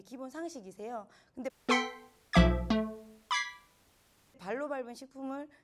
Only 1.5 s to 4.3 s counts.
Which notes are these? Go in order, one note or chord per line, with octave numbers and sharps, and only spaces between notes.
B3 A4 G5 C6 B6 C#7
B1 F3 E5 D6 G#6
A3
B5 D6 G#6 B6 C7